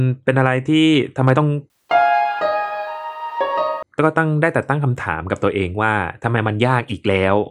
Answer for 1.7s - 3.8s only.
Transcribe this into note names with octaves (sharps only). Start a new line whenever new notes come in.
F5 G#5
D#5 G#5
A#5
C#5
D#5